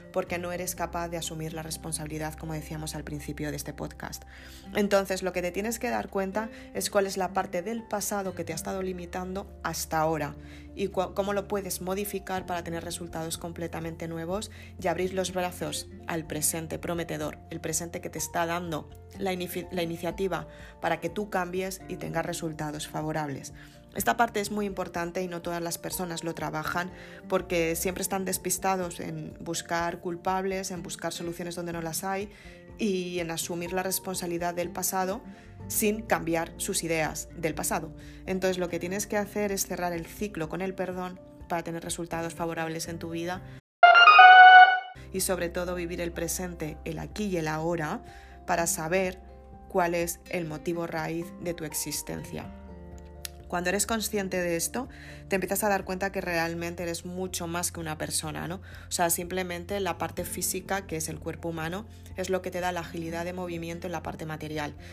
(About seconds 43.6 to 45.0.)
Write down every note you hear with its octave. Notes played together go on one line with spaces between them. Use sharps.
F5
F6
D#6
F#5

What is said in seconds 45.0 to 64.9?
y sobre todo vivir el presente, el aquí y el ahora para saber cuál es el motivo raíz de tu existencia. Cuando eres consciente de esto, te empiezas a dar cuenta que realmente eres mucho más que una persona, ¿no? O sea, simplemente la parte física, que es el cuerpo humano, es lo que te da la agilidad de movimiento en la parte material,